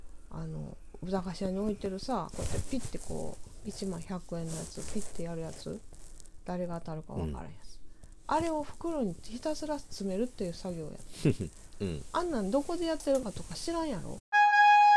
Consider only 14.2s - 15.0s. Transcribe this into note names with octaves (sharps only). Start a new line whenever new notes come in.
G#5
G#5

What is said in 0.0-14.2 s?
あの駄菓子屋に置いてるさこうやってピッてこう1万100円のやつピッてやるやつ 誰が当たるか分からんやつ、あれを袋にひたすら詰めるっていう作業や。うん。あんなんどこでやってるかとか知らんやろ。